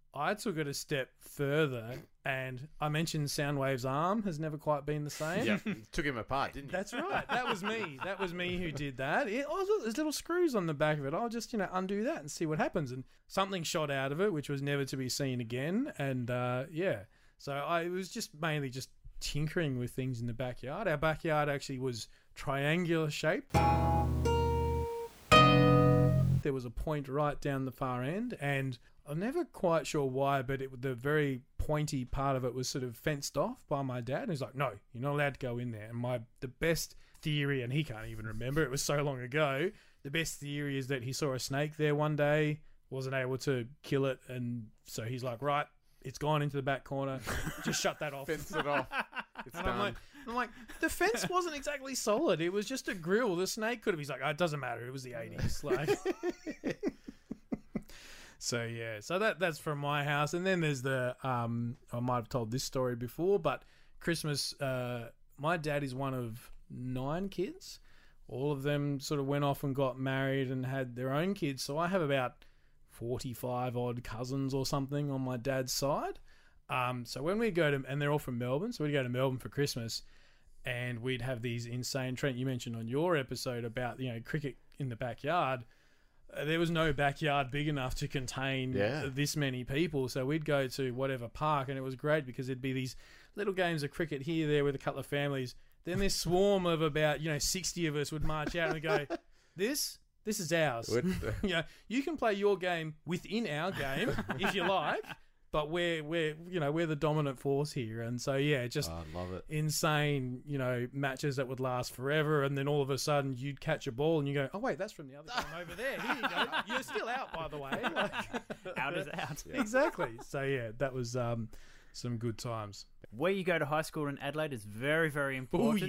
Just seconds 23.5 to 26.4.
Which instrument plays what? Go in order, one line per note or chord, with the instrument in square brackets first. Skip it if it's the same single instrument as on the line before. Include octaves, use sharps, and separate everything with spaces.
[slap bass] D#2 B2 [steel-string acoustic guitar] E3 F#3 G#4
[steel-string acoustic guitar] A#4
[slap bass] F1 C#3 [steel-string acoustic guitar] B3 D4 [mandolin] D#5